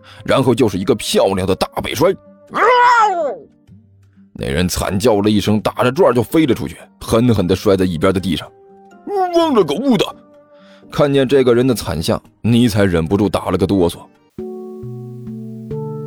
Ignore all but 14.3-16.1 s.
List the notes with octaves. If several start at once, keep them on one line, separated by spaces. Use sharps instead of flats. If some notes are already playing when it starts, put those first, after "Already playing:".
A3 F#4
B2
A3
D3 A4